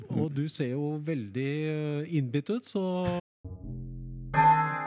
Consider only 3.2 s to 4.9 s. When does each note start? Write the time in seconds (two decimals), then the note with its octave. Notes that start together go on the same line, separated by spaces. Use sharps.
3.45 F#2
3.63 F1
4.34 D#3 C4 D4 G#4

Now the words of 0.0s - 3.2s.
og du ser jo veldig eh, innbitt ut, så